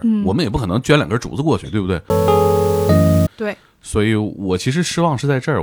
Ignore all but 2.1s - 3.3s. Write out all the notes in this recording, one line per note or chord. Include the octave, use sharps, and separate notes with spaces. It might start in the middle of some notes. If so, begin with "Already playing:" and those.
Already playing: F#2 E3 G#3 B3 A4 B4 C#5
G#4
F#2 E3 A3 C#4 D#5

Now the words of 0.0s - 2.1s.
嗯我们也不可能捐两根竹子过去，对不对？